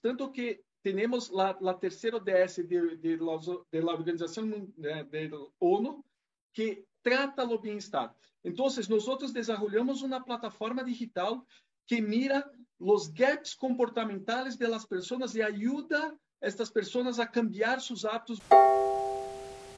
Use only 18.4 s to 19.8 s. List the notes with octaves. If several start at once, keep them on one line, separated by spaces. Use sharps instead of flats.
G4 B4 E5 G5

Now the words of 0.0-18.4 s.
Tanto que temos a terceira ODS de, de, de la ONU, que trata o bem-estar. Então, nós desenvolvemos uma plataforma digital que mira os gaps comportamentais das pessoas e ajuda estas pessoas a cambiar seus hábitos,